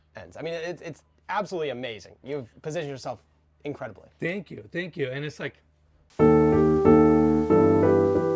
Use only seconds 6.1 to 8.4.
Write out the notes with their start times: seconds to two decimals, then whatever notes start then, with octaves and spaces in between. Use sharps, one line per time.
6.19 D#2 D#3 A4
6.52 G4
6.85 D#2 D#3 A4
7.50 G1 G2 E3 A4
7.83 G4 B4
8.15 E3 G4 B4